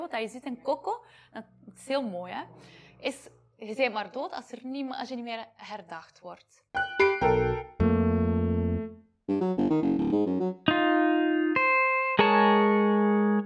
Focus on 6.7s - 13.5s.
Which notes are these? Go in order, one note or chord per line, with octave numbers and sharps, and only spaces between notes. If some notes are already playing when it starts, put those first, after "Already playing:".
G5 F#6
G4 B5 C7 D7
B1 A4 A#4 G5
F2 A3 A#3
G2
F#3
G1
D#3
F#1
D1
G#2
F#2
F#3
D#4 F4
C5
G#3 G#4 A#4 C#5 A5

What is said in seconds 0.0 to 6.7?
Wat je ziet in Coco, dat is heel mooi, hè? Is, je bent maar dood als, er niet, als je niet meer herdacht wordt.